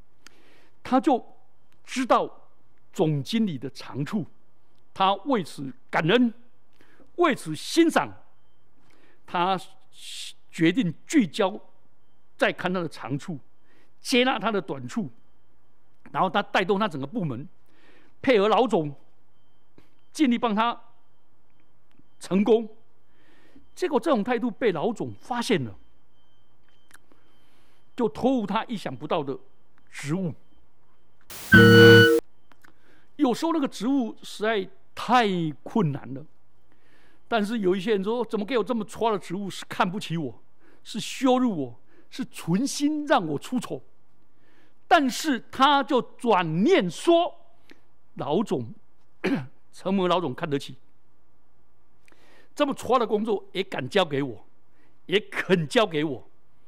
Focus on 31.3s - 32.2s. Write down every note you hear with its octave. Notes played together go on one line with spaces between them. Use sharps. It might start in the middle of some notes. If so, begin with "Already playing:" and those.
A2 F#3 A3 E4 A#4 F#6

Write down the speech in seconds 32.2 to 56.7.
有时候那个职务实在太困难了，但是有一些人说：“怎么给我这么差的职务？是看不起我，是羞辱我，是存心让我出丑。”但是他就转念说：“老总，陈某老总看得起，这么差的工作也敢交给我，也肯交给我，